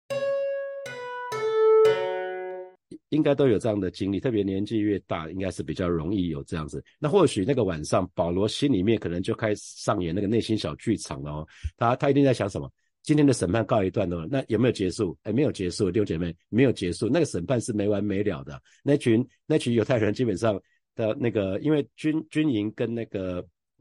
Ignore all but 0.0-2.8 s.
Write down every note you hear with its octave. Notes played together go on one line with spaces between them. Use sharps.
C#5
B4
A4
F#3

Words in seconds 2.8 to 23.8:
应该都有这样的经历，特别年纪越大，应该是比较容易有这样子。那或许那个晚上，保罗心里面可能就开始上演那个内心小剧场了哦。他他一定在想什么？今天的审判告一段落，那有没有结束？哎，没有结束，弟兄姐妹，没有结束。那个审判是没完没了的。那群那群犹太人基本上的那个，因为军军营跟那个